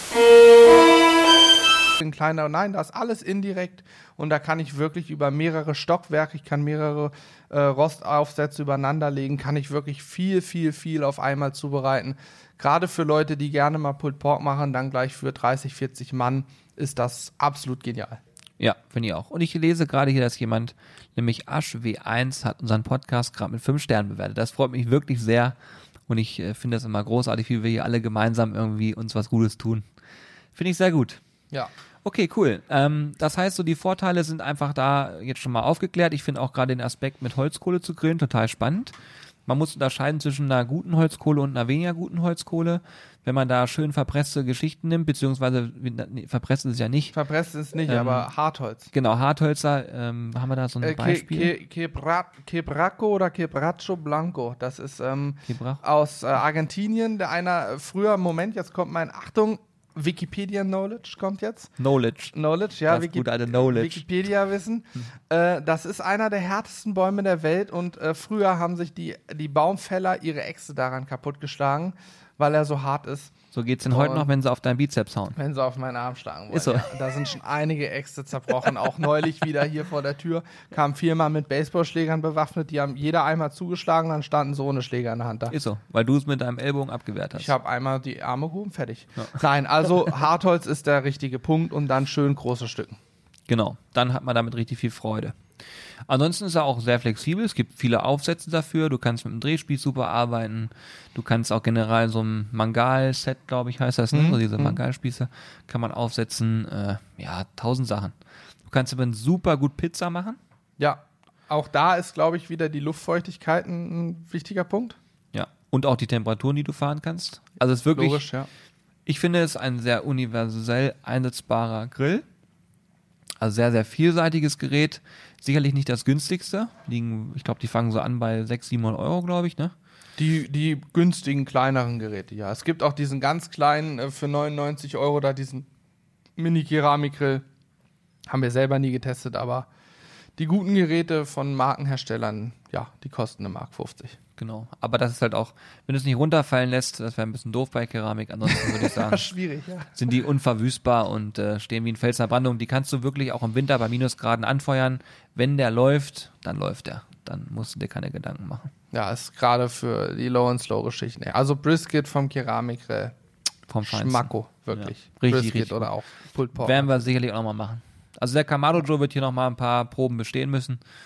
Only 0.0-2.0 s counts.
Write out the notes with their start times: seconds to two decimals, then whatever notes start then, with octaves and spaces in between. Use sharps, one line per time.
0.13 A#3
0.67 E4
1.27 G6
1.63 E6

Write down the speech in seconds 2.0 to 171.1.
ein kleiner. Nein, da ist alles indirekt und da kann ich wirklich über mehrere Stockwerke, ich kann mehrere äh, Rostaufsätze übereinander legen, kann ich wirklich viel, viel, viel auf einmal zubereiten. Gerade für Leute, die gerne mal Pulled Pork machen, dann gleich für 30, 40 Mann, ist das absolut genial. Ja, finde ich auch. Und ich lese gerade hier, dass jemand, nämlich Asch W1, hat unseren Podcast gerade mit fünf Sternen bewertet. Das freut mich wirklich sehr. Und ich äh, finde das immer großartig, wie wir hier alle gemeinsam irgendwie uns was Gutes tun. Finde ich sehr gut. Ja. Okay, cool. Ähm, das heißt, so die Vorteile sind einfach da jetzt schon mal aufgeklärt. Ich finde auch gerade den Aspekt mit Holzkohle zu grillen total spannend. Man muss unterscheiden zwischen einer guten Holzkohle und einer weniger guten Holzkohle. Wenn man da schön verpresste Geschichten nimmt, beziehungsweise nee, verpresst ist es ja nicht. Verpresst ist nicht, Ähm, aber Hartholz. Genau, Harthölzer, ähm, haben wir da so ein Äh, Beispiel? Ke, Ke, Quebra, Quebraco oder Quebracho Blanco. Das ist ähm, aus äh, Argentinien. Der einer äh, früher, Moment, jetzt kommt mein, Achtung, Wikipedia Knowledge kommt jetzt. Knowledge. Knowledge, ja, Das gute alte Knowledge. Wikipedia-Wissen. Äh, das ist einer der härtesten Bäume der Welt und äh, früher haben sich die, die Baumfäller ihre Äxte daran kaputtgeschlagen, weil er so hart ist. So geht's denn heute noch, wenn sie auf deinen Bizeps hauen. Wenn sie auf meinen Arm schlagen wollen. Ist so. Ja, da sind schon einige Äxte zerbrochen. Auch neulich wieder hier vor der Tür kamen viermal mit Baseballschlägern bewaffnet. Die haben jeder einmal zugeschlagen, dann standen so ohne Schläger in der Hand da. Ist so, weil du es mit deinem Ellbogen abgewehrt hast. Ich habe einmal die Arme gehoben, fertig. Nein, also Hartholz ist der richtige Punkt und dann schön große Stücken. Genau, dann hat man damit richtig viel Freude. Ansonsten ist er auch sehr flexibel. Es gibt viele Aufsätze dafür. Du kannst mit dem Drehspieß super arbeiten. Du kannst auch generell so ein Mangal-Set, glaube ich, heißt das, ne? Mhm, So diese mhm. Mangalspieße kann man aufsetzen. Äh, ja, tausend Sachen. Du kannst aber super gut Pizza machen. Ja, auch da ist, glaube ich, wieder die Luftfeuchtigkeit ein, ein wichtiger Punkt. Ja. Und auch die Temperaturen, die du fahren kannst. Also es ist wirklich, Logisch, ja. ich finde es ein sehr universell einsetzbarer Grill. Also sehr, sehr vielseitiges Gerät. Sicherlich nicht das günstigste. Liegen, ich glaube, die fangen so an bei 600, 700 Euro, glaube ich, ne? Die, die günstigen, kleineren Geräte, ja. Es gibt auch diesen ganz kleinen äh, für 99 Euro, da diesen Mini-Keramikgrill. Haben wir selber nie getestet, aber die guten Geräte von Markenherstellern, ja, die kosten eine Mark 50. Genau. Aber das ist halt auch, wenn du es nicht runterfallen lässt, das wäre ein bisschen doof bei Keramik. Ansonsten würde ich sagen, Schwierig, ja. sind die unverwüstbar und äh, stehen wie ein Fels in der Brandung. Die kannst du wirklich auch im Winter bei Minusgraden anfeuern. Wenn der läuft, dann läuft der. Dann musst du dir keine Gedanken machen. Ja, ist gerade für die Low- und Slow-Geschichten. Also Brisket vom Keramikgrill. Vom Feinsten. Schmacko, wirklich. Ja, richtig, Brisket richtig oder auch Pulled Pork. Werden wir sicherlich auch nochmal machen. Also der Kamado Joe wird hier nochmal ein paar Proben bestehen müssen.